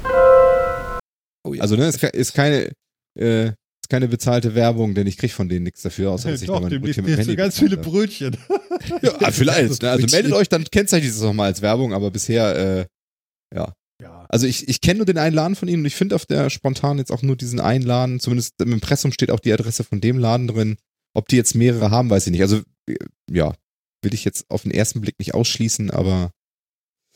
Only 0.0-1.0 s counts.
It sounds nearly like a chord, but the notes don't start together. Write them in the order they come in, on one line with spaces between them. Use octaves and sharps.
C5 B4 F5 E5